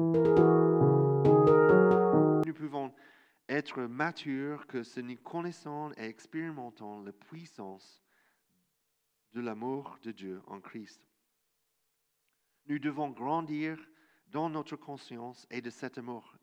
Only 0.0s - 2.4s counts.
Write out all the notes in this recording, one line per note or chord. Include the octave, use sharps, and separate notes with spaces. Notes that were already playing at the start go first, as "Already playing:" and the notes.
Already playing: E3
A#4
G#4
E3 F#4
C#3
D#3 G#4
A#4
F#3 G#4
F#4
D#3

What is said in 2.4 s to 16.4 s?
ne pouvons être matures que si nous connaissons et expérimentons la puissance de l'amour de Dieu en Christ. Nous devons grandir dans notre conscience et de cet amour,